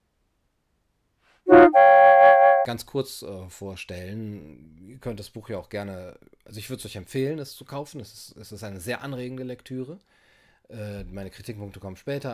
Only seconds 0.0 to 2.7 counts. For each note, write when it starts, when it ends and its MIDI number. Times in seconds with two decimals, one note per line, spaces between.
1.49 1.64 63
1.49 1.64 65
1.49 1.64 66
1.49 1.64 73
1.73 2.61 73
1.73 2.61 77
1.73 2.61 79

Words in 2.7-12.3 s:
ganz kurz äh, vorstellen. Ihr könnt das Buch ja auch gerne, also ich würde es euch empfehlen, es zu kaufen. Es ist, es ist eine sehr anregende Lektüre. Äh, meine Kritikpunkte kommen später,